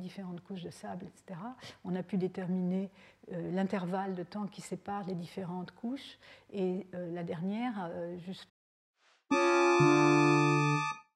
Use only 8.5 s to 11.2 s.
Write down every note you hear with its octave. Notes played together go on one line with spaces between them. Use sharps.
C#4 F4 A5 D6 D#6
D3